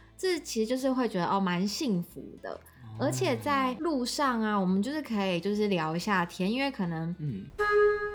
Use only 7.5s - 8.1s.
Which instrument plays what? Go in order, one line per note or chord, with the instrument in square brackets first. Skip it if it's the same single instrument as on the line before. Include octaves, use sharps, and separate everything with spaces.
[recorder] G#4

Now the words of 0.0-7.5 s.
这其实就是会觉得哦蛮幸福的。而且在路上啊，我们就是可以就是聊一下天，因为可能嗯。